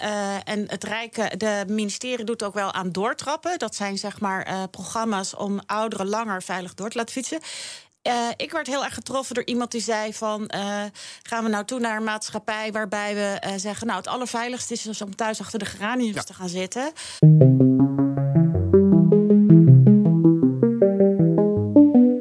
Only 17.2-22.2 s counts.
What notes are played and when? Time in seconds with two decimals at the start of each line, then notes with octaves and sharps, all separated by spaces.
17.23 D#3
17.41 C3
17.60 C3
17.79 C#3
17.98 C#3
18.17 C#3
18.35 E3
18.54 F#2
18.73 G3
18.92 E3
19.12 G#3
19.30 G#3
19.50 E3
19.67 C3
19.87 G#3
20.05 E3
20.24 E3
20.43 C3
20.63 A#3
20.82 G3
21.00 G3
21.19 E3
21.38 G#3
21.56 G#2
21.76 D4
21.95 B3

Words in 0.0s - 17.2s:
Eh, en het Rijke, de ministerie doet ook wel aan doortrappen. Dat zijn zeg maar eh, programma's om ouderen langer veilig door te laten fietsen. Eh, ik werd heel erg getroffen door iemand die zei van... eh, gaan we nou toe naar een maatschappij waarbij we eh, zeggen... nou, het allerveiligste is dus om thuis achter de geraniums Ja. te gaan zitten.